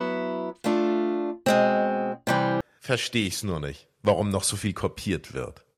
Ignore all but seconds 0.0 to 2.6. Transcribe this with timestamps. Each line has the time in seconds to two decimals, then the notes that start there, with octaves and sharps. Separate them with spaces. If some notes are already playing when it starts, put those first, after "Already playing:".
Already playing: F#3 B3 E4
0.64 A3 D4 F4
1.46 B2 G#3 C4
2.27 C3 E3 G3 C4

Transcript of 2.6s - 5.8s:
verstehe ich es nur nicht, warum noch so viel kopiert wird?